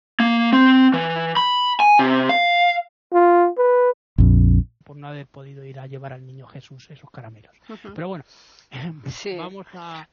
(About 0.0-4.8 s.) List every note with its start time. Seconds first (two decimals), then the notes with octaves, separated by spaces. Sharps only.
0.20 A#3
0.53 C4
0.93 E3
1.37 B5
1.80 G#5
1.99 C3
2.29 F5
3.13 F4
3.58 B4
4.18 A#1 F2